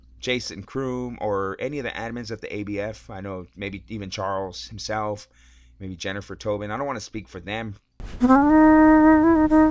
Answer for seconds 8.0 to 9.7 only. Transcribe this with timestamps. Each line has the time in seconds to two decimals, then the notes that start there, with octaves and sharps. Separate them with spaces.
8.21 B3
8.28 C4
8.36 C#4
8.43 D4
8.50 D#4
9.23 E4
9.35 D#4
9.50 D#4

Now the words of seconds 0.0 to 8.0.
Jason Kroom or any of the admins at the ABF. I know maybe even Charles himself, maybe Jennifer Tobin. I don't want to speak for them